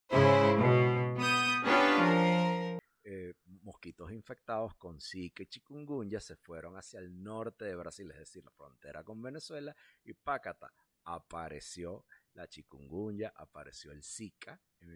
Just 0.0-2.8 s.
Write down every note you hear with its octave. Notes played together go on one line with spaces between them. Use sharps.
G#2 C#3 E4 C5
B2
B3 D#6 G6
B3 C#4 D4 F4 G4 B4
F3 A#4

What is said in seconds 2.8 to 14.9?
Eh, mosquitos infectados con Zika y chikungunya se fueron hacia el norte de Brasil, es decir, la frontera con Venezuela, y pácata, apareció la chikungunya, apareció el Zika